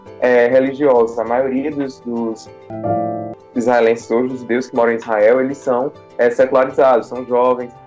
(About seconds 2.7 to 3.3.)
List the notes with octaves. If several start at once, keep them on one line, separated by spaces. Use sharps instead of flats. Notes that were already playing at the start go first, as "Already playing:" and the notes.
Already playing: A2 F3 E5 G5
A2 F3 D5 F5